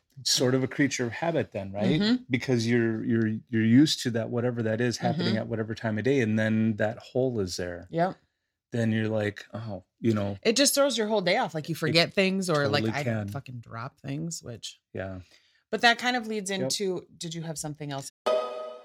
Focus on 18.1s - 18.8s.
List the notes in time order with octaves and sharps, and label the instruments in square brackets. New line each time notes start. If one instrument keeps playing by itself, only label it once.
[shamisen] B4 D#5